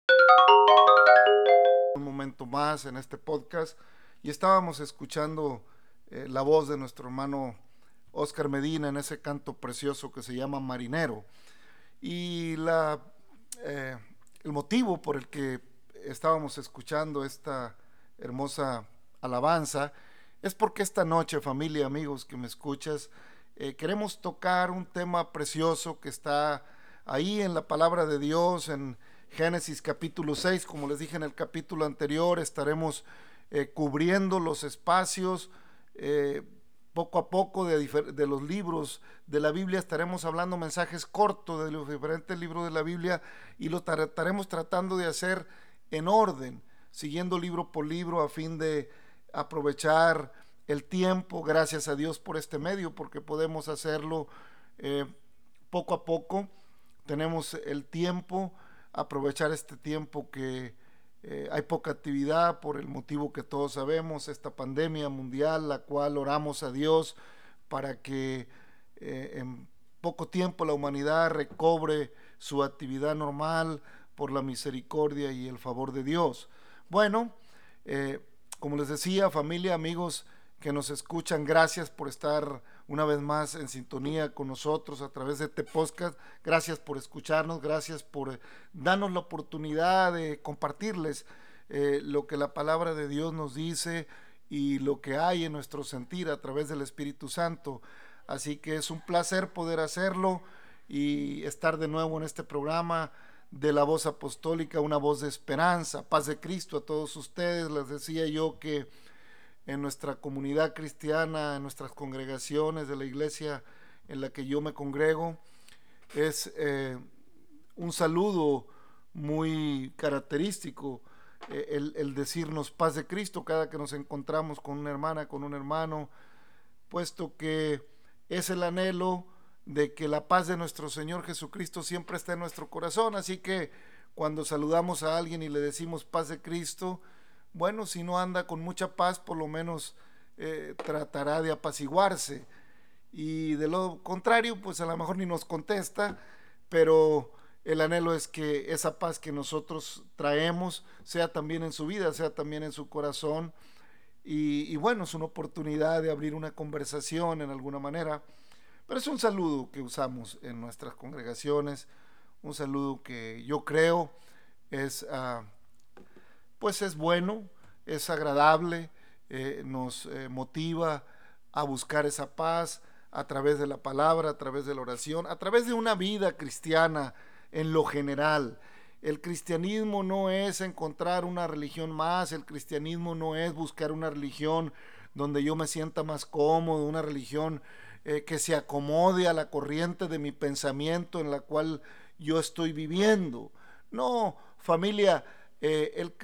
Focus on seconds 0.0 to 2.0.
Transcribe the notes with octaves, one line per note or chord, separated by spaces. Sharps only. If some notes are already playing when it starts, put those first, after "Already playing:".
C5 F#6
F6
F#5 D#6
C#6
G#4 A#5
D#5 F#5 C6
C#6
C5 D#6
F6
D#5 F#5 F#6
G#6
G#4
C5 F5
C5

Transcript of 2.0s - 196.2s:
un momento más, en este podcast. Y estábamos escuchando eh, la voz de nuestro hermano Oscar Medina en ese canto precioso que se llama Marinero. Y la, eh, el motivo por el que estábamos escuchando esta hermosa alabanza es porque esta noche, familia, amigos que me escuchas, eh, queremos tocar un tema precioso que está ahí en la palabra de Dios, en Génesis capítulo 6, como les dije en el capítulo anterior, estaremos eh, cubriendo los espacios. eh, poco a poco de, de los libros de la Biblia estaremos hablando mensajes cortos de los diferentes libros de la Biblia y lo tar- estaremos tratando de hacer en orden, siguiendo libro por libro a fin de aprovechar el tiempo. Gracias a Dios por este medio, porque podemos hacerlo eh, poco a poco. Tenemos el tiempo, aprovechar este tiempo que eh, hay poca actividad por el motivo que todos sabemos, esta pandemia mundial, la cual oramos a Dios para que eh, en poco tiempo la humanidad recobre su actividad normal por la misericordia y el favor de Dios. Bueno, eh, como les decía, familia, amigos que nos escuchan, gracias por estar una vez más en sintonía con nosotros a través de este podcast. Gracias por escucharnos, gracias por eh, darnos la oportunidad de compartirles eh, lo que la palabra de Dios nos dice y lo que hay en nuestro sentir a través del Espíritu Santo. Así que es un placer poder hacerlo y estar de nuevo en este programa de la voz apostólica, una voz de esperanza, paz de Cristo a todos ustedes. Les decía yo que en nuestra comunidad cristiana, en nuestras congregaciones de la iglesia en la que yo me congrego, es eh, un saludo muy característico eh, el, el decirnos paz de Cristo cada que nos encontramos con una hermana, con un hermano, puesto que es el anhelo de que la paz de nuestro Señor Jesucristo siempre está en nuestro corazón. Así que cuando saludamos a alguien y le decimos paz de Cristo, bueno, si no anda con mucha paz, por lo menos eh, tratará de apaciguarse. Y de lo contrario, pues a lo mejor ni nos contesta, pero el anhelo es que esa paz que nosotros traemos sea también en su vida, sea también en su corazón. Y, y bueno, es una oportunidad de abrir una conversación en alguna manera. Pero es un saludo que usamos en nuestras congregaciones, un saludo que yo creo es, uh, pues es bueno, es agradable, eh, nos eh, motiva a buscar esa paz a través de la palabra, a través de la oración, a través de una vida cristiana en lo general. El cristianismo no es encontrar una religión más, el cristianismo no es buscar una religión donde yo me sienta más cómodo, una religión eh, que se acomode a la corriente de mi pensamiento en la cual yo estoy viviendo. No, familia, eh, el,